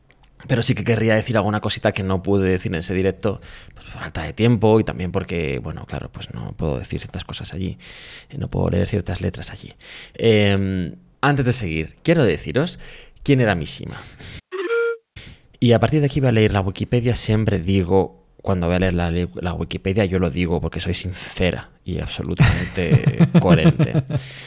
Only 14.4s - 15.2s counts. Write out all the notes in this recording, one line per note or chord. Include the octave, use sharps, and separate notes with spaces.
F#4
G4
F4
A#4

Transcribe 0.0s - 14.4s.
Pero sí que querría decir alguna cosita que no pude decir en ese directo pues, por falta de tiempo y también porque, bueno, claro, pues no puedo decir ciertas cosas allí. eh, No puedo leer ciertas letras allí. Eh, antes de seguir, quiero deciros quién era Mishima.